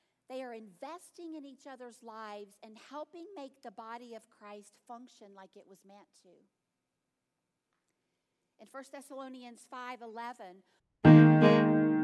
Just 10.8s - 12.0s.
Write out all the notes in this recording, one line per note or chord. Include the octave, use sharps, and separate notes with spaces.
D#3 G#3 A#3
G#3 A#3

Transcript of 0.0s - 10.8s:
they are investing in each other's lives and helping make the body of Christ function like it was meant to. In 1 Thessalonians 5:11,